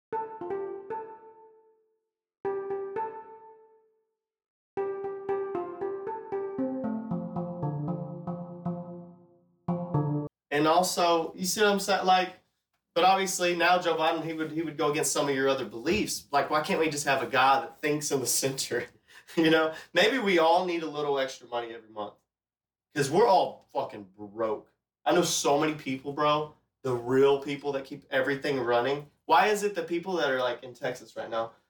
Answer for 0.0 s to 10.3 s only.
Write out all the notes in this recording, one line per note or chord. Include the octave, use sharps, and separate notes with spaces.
A4
F4
G4
A4
G4
G4
A4
G4
G4
G4
F4
G4
A4
G4
C4
A3
F3
F3
D3
F3
F3
F3
F3
D3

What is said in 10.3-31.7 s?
And also, you see what I'm saying? Like, but obviously now Joe Biden he would he would go against some of your other beliefs. Like, why can't we just have a guy that thinks in the center? you know, maybe we all need a little extra money every month because we're all fucking broke. I know so many people, bro. The real people that keep everything running. Why is it the people that are like in Texas right now,